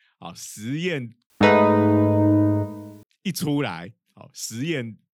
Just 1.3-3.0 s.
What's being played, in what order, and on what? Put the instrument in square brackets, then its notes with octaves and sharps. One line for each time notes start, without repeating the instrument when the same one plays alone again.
[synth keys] G#2 A3 D#4 B4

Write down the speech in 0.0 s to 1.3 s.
好实验